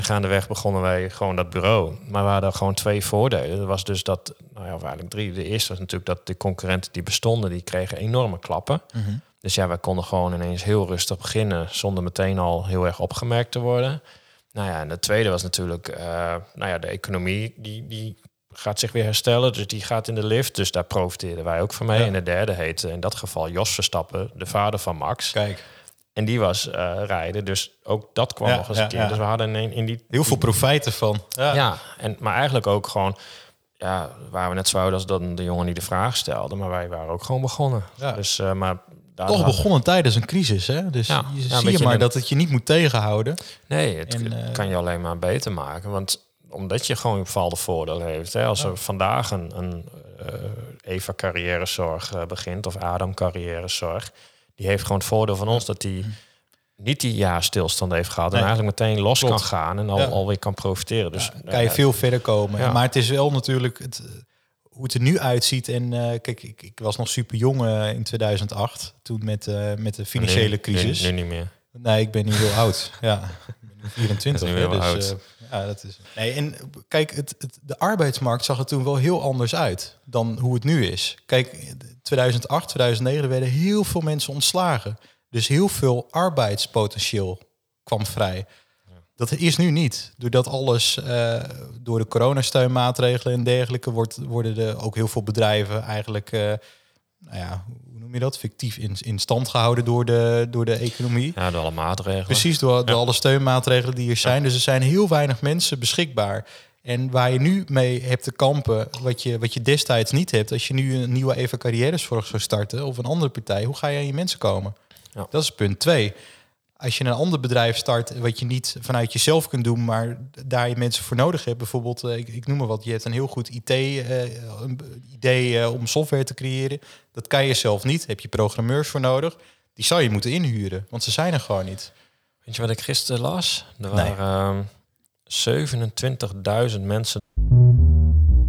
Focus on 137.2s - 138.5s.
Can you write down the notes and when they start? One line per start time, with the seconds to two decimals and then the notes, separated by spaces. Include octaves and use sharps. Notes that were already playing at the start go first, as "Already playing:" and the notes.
137.37 G#1
137.51 B2
137.78 D#2
138.28 B1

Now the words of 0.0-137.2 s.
gaandeweg begonnen wij gewoon dat bureau. Maar we hadden gewoon twee voordelen. Dat was dus dat, nou ja, of eigenlijk drie. De eerste was natuurlijk dat de concurrenten die bestonden, die kregen enorme klappen. Mhm. Dus ja, wij konden gewoon ineens heel rustig beginnen, zonder meteen al heel erg opgemerkt te worden. Nou ja, en de tweede was natuurlijk, eh, nou ja, de economie die, die gaat zich weer herstellen. Dus die gaat in de lift. Dus daar profiteerden wij ook van mee. Ja. En de derde heette in dat geval Jos Verstappen, de vader van Max. Kijk, En die was eh rijden. Dus ook dat kwam Ja, nog eens ja, een keer. Dus we hadden in, in die heel veel profijt ervan. Ja, en, maar eigenlijk ook gewoon... Ja, waren we net zo oud als dan de jongen die de vraag stelde. Maar wij waren ook gewoon begonnen. Ja. Dus, eh, maar daar Toch begonnen tijdens een crisis, hè? Dus Ja, je, zie je maar een- dat het je niet moet tegenhouden. Nee, het, En, eh, kan je alleen maar beter maken. Want omdat je gewoon bepaalde voordelen heeft. Hè? Als er vandaag een, een eh, Eva carrièrezorg eh, begint... of Adam carrièrezorg... die heeft gewoon het voordeel van ons dat die niet die jaar stilstand heeft gehad... Nee. en eigenlijk meteen los Klopt. kan gaan en al, Ja. alweer kan profiteren. Dus Ja, kan je veel verder komen. Maar het is wel natuurlijk het, eh, hoe het er nu uitziet. En kijk, ik, ik was nog super jong in 2008, toen met, met de financiële nu- crisis. Nu, nu niet meer. Nee, ik ben nu heel oud. Ja, ik ben nu 24. Dat is nu hè, wel dus, ja, dat is. Nee, en kijk, het, het, de arbeidsmarkt zag er toen wel heel anders uit dan hoe het nu is. Kijk, 2008, 2009 er werden heel veel mensen ontslagen. Dus heel veel arbeidspotentieel kwam vrij. Dat is nu niet. Doordat alles uh, door de coronasteunmaatregelen en dergelijke wordt, worden er ook heel veel bedrijven eigenlijk, uh, nou ja, hoe noem je dat? Fictief in, in stand gehouden door de, door de economie. Ja, door alle maatregelen. Precies, door, door alle steunmaatregelen die er zijn. Dus er zijn heel weinig mensen beschikbaar. En waar je nu mee hebt te kampen, wat je, wat je destijds niet hebt, als je nu een nieuwe Eva Carrièreszorg zou starten of een andere partij, hoe ga je aan je mensen komen? Ja. Dat is punt twee als je een ander bedrijf start, wat je niet vanuit jezelf kunt doen, maar daar je mensen voor nodig hebt. Bijvoorbeeld, eh, ik, ik noem maar wat, je hebt een heel goed IT, uh, eh, idee uh, om software te creëren. Dat kan je zelf niet. Heb je programmeurs voor nodig. Die zou je moeten inhuren, want ze zijn er gewoon niet. Weet je wat ik gisteren las? Er waren 27.000 ehm, mensen